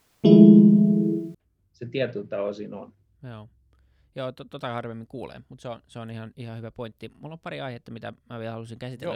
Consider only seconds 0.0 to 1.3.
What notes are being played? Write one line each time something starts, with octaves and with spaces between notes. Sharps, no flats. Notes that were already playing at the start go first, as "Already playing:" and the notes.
D#3 F3 G#3 A3 E4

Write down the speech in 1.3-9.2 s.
se tietyltä osin on. Joo. Joo, to, tota harvemmin kuulee, mutta se on, se on ihan, ihan hyvä pointti. Mulla on pari aihetta, mitä mä vielä haluaisin käsitellä, Joo.